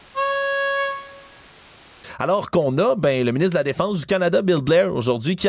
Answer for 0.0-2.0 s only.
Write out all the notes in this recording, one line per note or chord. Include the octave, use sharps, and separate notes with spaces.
C#5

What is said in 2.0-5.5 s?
alors qu'on a ben, le ministre de la Défense du Canada, Bill Blair, aujourd'hui, qui